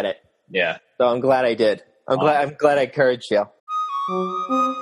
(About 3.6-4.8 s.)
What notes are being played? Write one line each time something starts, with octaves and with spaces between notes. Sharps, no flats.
D#6
C#6
F#3 D6
D#6
C4 D#6